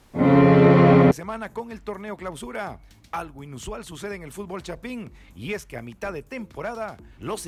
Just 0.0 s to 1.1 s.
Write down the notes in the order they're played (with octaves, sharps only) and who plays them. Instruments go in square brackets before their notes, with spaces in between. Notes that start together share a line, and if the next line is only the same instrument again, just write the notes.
[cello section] F2 C#3 F3 C4